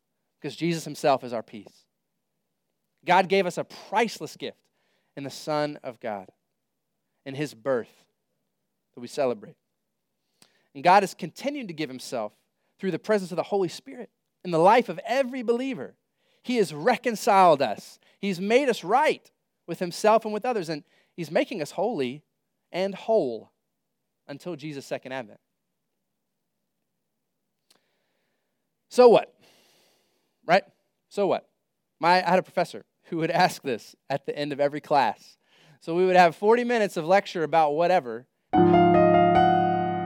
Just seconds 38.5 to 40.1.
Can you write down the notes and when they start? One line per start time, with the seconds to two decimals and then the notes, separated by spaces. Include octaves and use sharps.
38.53 G#2 F3 F#5
38.73 F5
38.94 D#5
39.14 F5
39.35 F#5